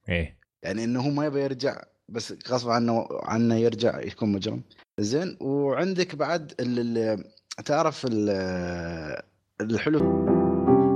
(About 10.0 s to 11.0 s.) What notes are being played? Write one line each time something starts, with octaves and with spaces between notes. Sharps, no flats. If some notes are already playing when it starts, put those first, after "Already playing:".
Already playing: F2 E3 G3
F2 E3 G3
C3 G3 C#4 G4